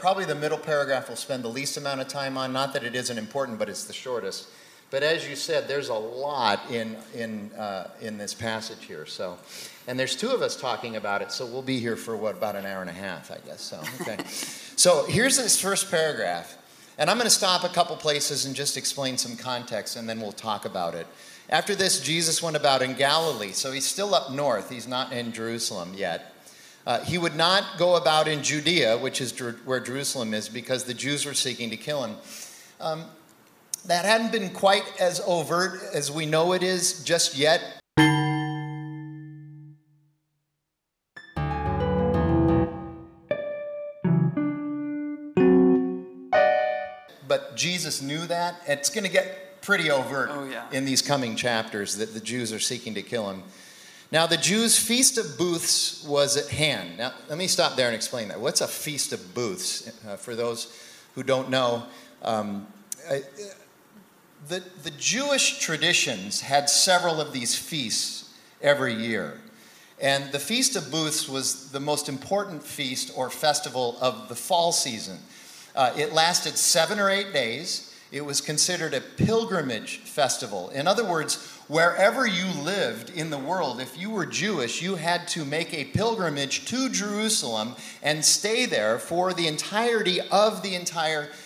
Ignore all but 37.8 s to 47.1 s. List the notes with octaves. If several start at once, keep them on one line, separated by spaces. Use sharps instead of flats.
D3 D#4 A5 A6 C7 G7
A6
D2
G#5
F#2
B4
A#3
E2
C3
B1
D5
C#3 E3 F#3
D4
F#3 C4 F#4
D5 D#5 F#5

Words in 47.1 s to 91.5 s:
but Jesus knew that. It's going to get pretty overt Oh, yeah. in these coming chapters that the Jews are seeking to kill him. Now, the Jews' Feast of Booths was at hand. Now, let me stop there and explain that. What's a Feast of Booths? Uh, for those who don't know, um, I- the, the Jewish traditions had several of these feasts every year. And the Feast of Booths was the most important feast or festival of the fall season. Uh, it lasted seven or eight days. It was considered a pilgrimage festival. In other words, wherever you lived in the world, if you were Jewish, you had to make a pilgrimage to Jerusalem and stay there for the entirety of the entire